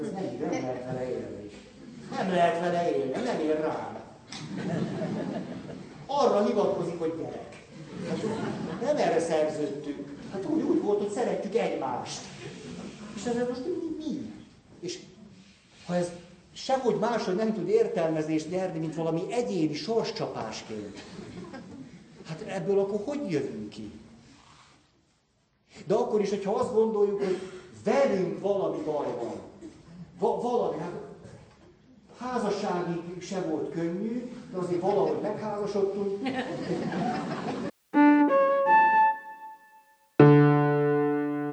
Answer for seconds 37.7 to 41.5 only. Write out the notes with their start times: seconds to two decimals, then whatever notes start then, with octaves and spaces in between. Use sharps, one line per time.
37.95 D4
38.31 C#5
38.67 A5
40.19 D3